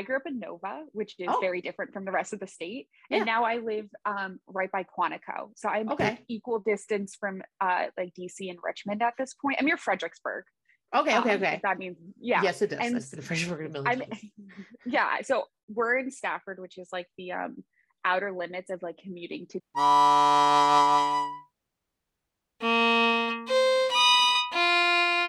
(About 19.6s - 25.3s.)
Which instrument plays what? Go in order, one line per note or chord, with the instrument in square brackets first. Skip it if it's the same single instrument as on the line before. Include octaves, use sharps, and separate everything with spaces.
[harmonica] D3 B5
[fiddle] A#3
C5
B5 D#6
F4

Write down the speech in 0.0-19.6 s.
grew up in Nova, which is Oh. very different from the rest of the state. Yeah. And now I live um, right by Quantico. So I'm Okay. like equal distance from uh, like DC and Richmond at this point. I'm near Fredericksburg. Okay, okay, um, okay. that means, yeah. Yes, it does. And I've been a freshman a million times. yeah. So we're in Stafford, which is like the um, outer limits of like commuting to